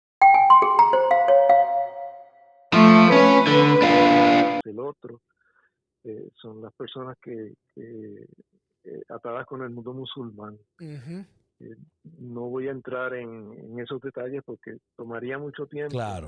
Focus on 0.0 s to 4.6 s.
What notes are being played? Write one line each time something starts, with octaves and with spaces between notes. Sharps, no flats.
G5
G#5
C6
G#4
A#5
C5
F5
C#5
F5
F3 A3
C#4 B4 C#5
D3
D4 F4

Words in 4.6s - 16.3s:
el otro eh, son las personas que, que, eh, atadas con el mundo musulmán. Ujú. No voy a entrar en, en esos detalles porque tomaría mucho tiempo, Claro.